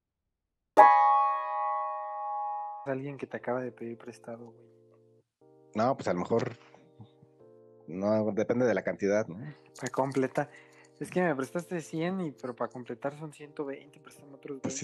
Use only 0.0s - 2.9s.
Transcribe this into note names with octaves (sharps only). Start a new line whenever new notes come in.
D#5 G#5 B5 C#6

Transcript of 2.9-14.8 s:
a alguien que te acaba de pedir prestado, güey. No, pues a lo mejor no depende de la cantidad, ¿no? Para completar. Es que me prestaste 100, y, pero para completar son 120, préstame otros Pues sí